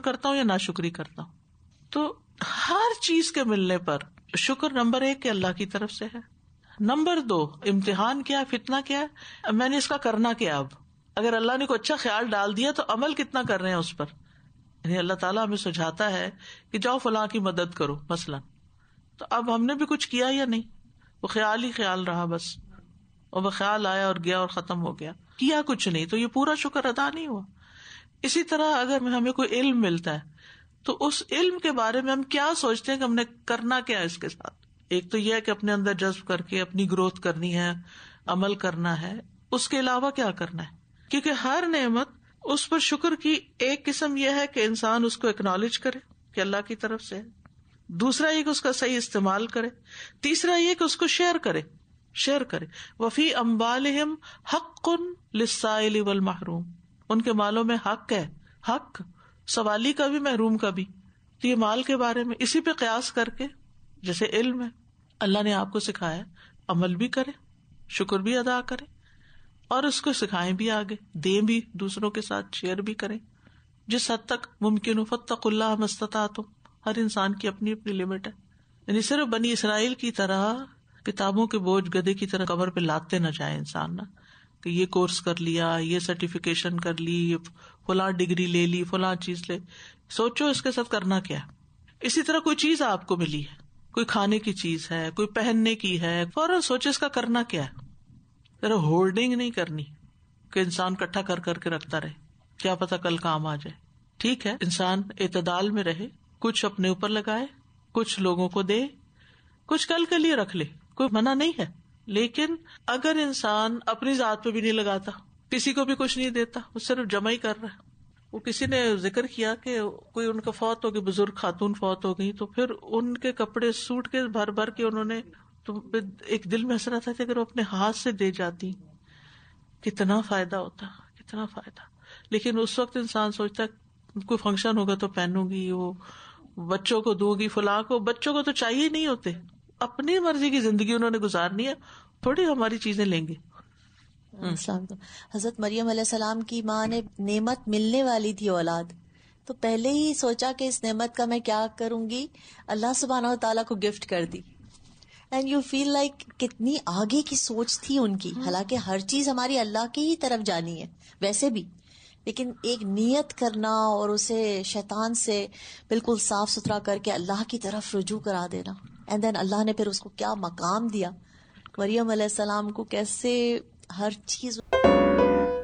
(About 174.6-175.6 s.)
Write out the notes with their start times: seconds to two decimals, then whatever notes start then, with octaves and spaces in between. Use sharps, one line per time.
174.73 C5
174.84 C#2 C#3 F#3 B3 D4 C#5
175.18 B4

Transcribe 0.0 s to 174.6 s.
کرتا ہوں یا نا شکری کرتا ہوں۔ تو ہر چیز کے ملنے پر شکر نمبر ایک کے اللہ کی طرف سے ہے۔ نمبر دو، امتحان کیا فتنا کیا۔ میں نے اس کا کرنا کیا اب؟ اگر اللہ نے کوئی اچھا خیال ڈال دیا تو عمل کتنا کر رہے ہیں اس پر؟ یعنی اللہ تعالیٰ ہمیں سجھاتا ہے کہ جاؤ فلاں کی مدد کرو، مثلاً۔ تو اب ہم نے بھی کچھ کیا یا نہیں؟ وہ خیال ہی خیال رہا بس۔ اور وہ خیال آیا اور گیا اور ختم ہو گیا۔ کیا کچھ نہیں، تو یہ پورا شکر ادا نہیں ہوا۔ اسی طرح اگر ہمیں کوئی علم ملتا ہے تو اس علم کے بارے میں ہم کیا سوچتے ہیں کہ ہم نے کرنا کیا اس کے ساتھ؟ ایک تو یہ ہے کہ اپنے اندر جذب کر کے اپنی گروتھ کرنی ہے، عمل کرنا ہے، اس کے علاوہ کیا کرنا ہے؟ کیونکہ ہر نعمت اس پر شکر کی ایک قسم یہ ہے کہ انسان اس کو اکنالج کرے کہ اللہ کی طرف سے، دوسرا یہ کہ اس کا صحیح استعمال کرے، تیسرا یہ کہ اس کو شیئر کرے شیئر کرے۔ وفی امبال حق کن لسائل محروم ان کے مالوں میں حق ہے، حق سوالی کا بھی، محروم کا بھی، تو یہ مال کے بارے میں اسی پہ قیاس کر کے، جیسے علم ہے، اللہ نے آپ کو سکھایا، عمل بھی کرے، شکر بھی ادا کرے، اور اس کو سکھائے بھی آگے دے بھی دوسروں کے ساتھ، شیئر بھی کرے جس حد تک ممکن فتق اللہ مستتا تم ہر انسان کی اپنی اپنی لمٹ ہے۔ یعنی صرف بنی اسرائیل کی طرح کتابوں کے بوجھ گدے کی طرح کور پہ لاتے نہ جائے انسان نا کہ یہ کورس کر لیا، یہ سرٹیفکیشن کر لی، فلاں ڈگری لے لی، فلاں چیز لے۔ سوچو اس کے ساتھ کرنا کیا اسی طرح کوئی چیز آپ کو ملی ہے۔ کوئی کھانے کی چیز ہے، کوئی پہننے کی ہے، فوراً سوچے اس کا کرنا کیا ہے۔ ذرا ہولڈنگ نہیں کرنی، کہ انسان کٹھا کر کر کے رکھتا رہے۔ کیا پتا کل کام آ جائے۔ ٹھیک ہے، انسان اعتدال میں رہے، کچھ اپنے اوپر لگائے، کچھ لوگوں کو دے، کچھ کل کے لیے رکھ لے۔ کوئی منع نہیں ہے۔ لیکن اگر انسان اپنی ذات پہ بھی نہیں لگاتا، کسی کو بھی کچھ نہیں دیتا، وہ صرف جمع ہی کر رہا ہے۔ وہ کسی نے ذکر کیا کہ کوئی ان کا فوت ہو گئی بزرگ خاتون فوت ہو گئی تو پھر ان کے کپڑے سوٹ کے بھر بھر کے انہوں نے تو ایک دل میں رہا تھا اگر وہ اپنے ہاتھ سے دے جاتی، کتنا فائدہ ہوتا، کتنا فائدہ۔ لیکن اس وقت انسان سوچتا کوئی فنکشن ہوگا تو پہنوں گی، وہ بچوں کو دوں گی، فلاں کو، بچوں کو تو چاہیے نہیں ہوتے۔ اپنی مرضی کی زندگی انہوں نے گزارنی ہے، تھوڑی ہماری چیزیں لیں گے۔ حضرت مریم علیہ السلام کی ماں نے نعمت ملنے والی تھی اولاد۔ تو پہلے ہی سوچا کہ اس نعمت کا میں کیا کروں گی؟ اللہ سبحانہ و تعالیٰ کو گفٹ کر دی۔ اینڈ یو فیل لائک کتنی آگے کی سوچ تھی ان کی۔ حالانکہ ہر چیز ہماری اللہ کی ہی طرف جانی ہے۔ ویسے بھی لیکن ایک نیت کرنا اور اسے شیطان سے بالکل صاف ستھرا کر کے اللہ کی طرف رجوع کرا دینا۔ اینڈ دین اللہ نے پھر اس کو کیا مقام دیا؟ مریم علیہ السلام کو کیسے ہر چیز